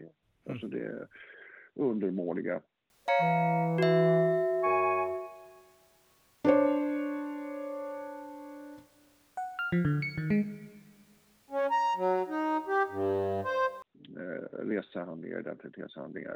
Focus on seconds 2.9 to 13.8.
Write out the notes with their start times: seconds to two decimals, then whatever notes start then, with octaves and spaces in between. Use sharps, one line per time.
3.08 C#5 F5 A#5 C#7
3.21 E3
3.78 F#4 E5
4.64 F#2 G#5 C#6
6.44 D4 C5 C#5
9.37 F#5
9.59 F6
9.72 F3
9.85 D3
10.02 C#7
10.18 D#3
10.30 G#3
11.50 C#4
11.71 A#5
11.95 F#3
12.28 D#4
12.67 G4
12.89 G2
13.44 C5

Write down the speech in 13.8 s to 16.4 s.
eh, resehandlingar, identitetshandlingar.